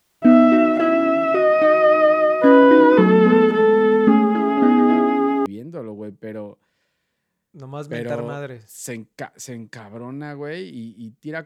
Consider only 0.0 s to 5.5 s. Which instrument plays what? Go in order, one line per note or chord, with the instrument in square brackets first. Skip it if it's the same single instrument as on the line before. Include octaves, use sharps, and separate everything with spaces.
[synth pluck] B3 D#4 [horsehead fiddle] E5
[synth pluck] D#4 F#4
[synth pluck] C#4 E4 [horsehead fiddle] E5
[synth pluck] F#4 [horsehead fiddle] D#5
[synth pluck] D#4 F#4
[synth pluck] C#4 E4 [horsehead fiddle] B4
[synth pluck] D#4 F#4
B3
[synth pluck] F#3 A3 [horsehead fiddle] A4
[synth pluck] G#3 B3
[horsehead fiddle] A4
[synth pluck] A3 C#4 [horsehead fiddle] G#4
[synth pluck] C#4 E4
C#4
B3 D#4
D#4
C#4 E4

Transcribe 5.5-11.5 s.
viéndolo, güey, pero. Nomás mentar madres. Se, enca- se encabrona, güey, y, y tira